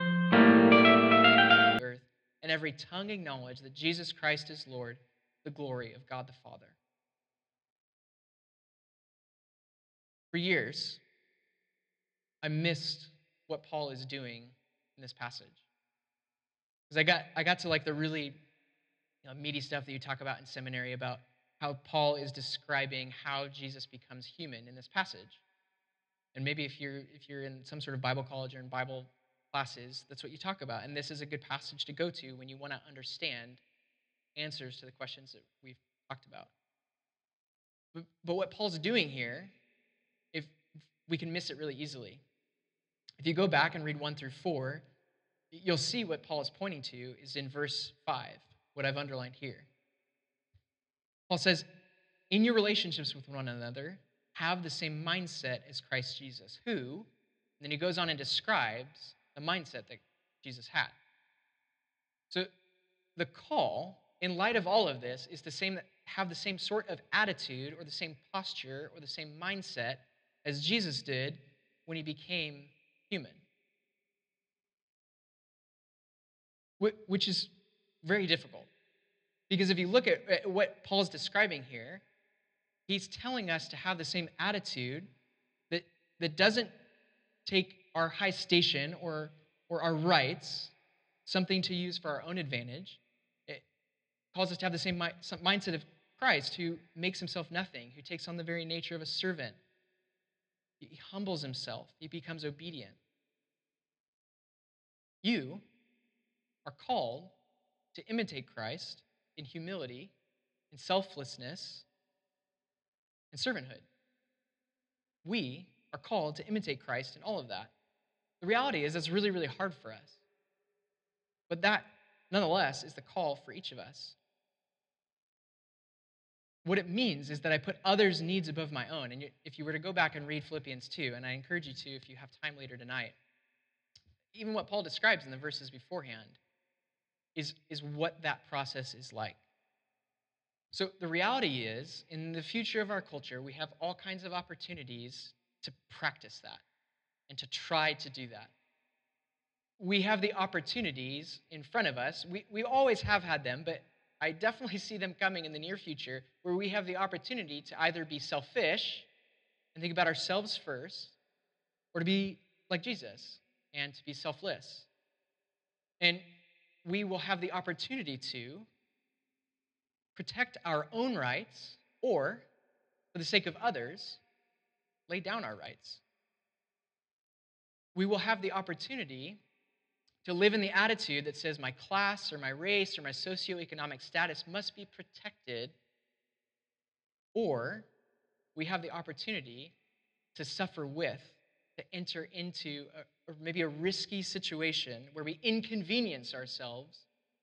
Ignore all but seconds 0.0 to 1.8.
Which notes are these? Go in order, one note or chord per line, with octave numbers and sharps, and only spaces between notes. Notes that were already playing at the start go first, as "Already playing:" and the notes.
Already playing: F3 C5
A2 G3 A#3
D5
E5
E5
F5
G5
F5